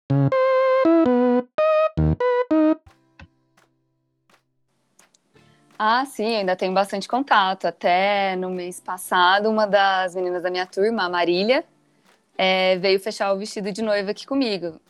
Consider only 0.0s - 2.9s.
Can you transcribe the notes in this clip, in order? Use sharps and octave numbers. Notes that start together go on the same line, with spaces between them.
C#3
C5
E4
B3
D#5
D#2
B4
D#4